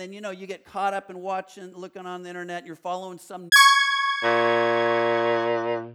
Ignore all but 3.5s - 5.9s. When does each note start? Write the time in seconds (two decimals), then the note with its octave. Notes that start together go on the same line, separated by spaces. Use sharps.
3.52 C#6 G#6
4.24 A#2